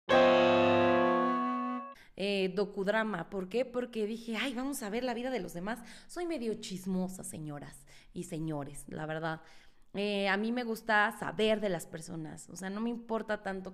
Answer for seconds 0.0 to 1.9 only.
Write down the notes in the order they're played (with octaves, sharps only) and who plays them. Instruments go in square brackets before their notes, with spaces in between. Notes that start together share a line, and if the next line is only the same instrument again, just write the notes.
[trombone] F3 [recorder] B3 [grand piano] C5 D#5 G5 [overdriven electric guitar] C#5 E5